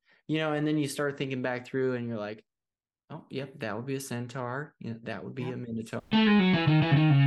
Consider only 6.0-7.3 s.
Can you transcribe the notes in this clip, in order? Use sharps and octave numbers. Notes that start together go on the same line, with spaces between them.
A3
G#3
F#3
E3
D#3
E3
C#3
D#3
C#3